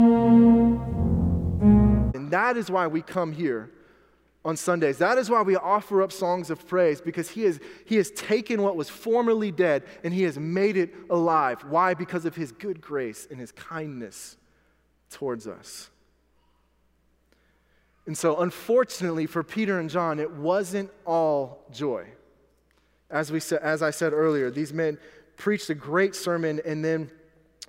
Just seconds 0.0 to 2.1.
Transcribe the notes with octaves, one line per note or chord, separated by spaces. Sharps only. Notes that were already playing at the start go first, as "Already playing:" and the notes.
Already playing: A#3
C2 C3
F1 D#2
C2 A#2 G#3